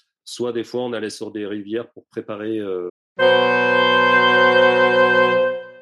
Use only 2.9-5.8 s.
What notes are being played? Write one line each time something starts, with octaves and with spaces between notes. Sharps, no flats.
B2 F#3 C5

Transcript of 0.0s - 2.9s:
Soit des fois on allait sur des rivières pour préparer